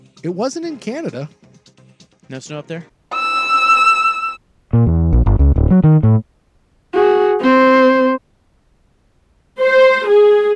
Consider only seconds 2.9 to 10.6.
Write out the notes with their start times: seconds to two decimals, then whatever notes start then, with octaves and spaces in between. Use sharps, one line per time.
3.14 E6
4.73 A#2
4.86 E2
5.13 A#1
5.26 G1
5.39 C#2
5.56 D1
5.71 F#3
5.84 D#3
6.03 A2
6.94 F#4 G#4
7.40 C4 C5
9.63 C5
10.09 G#4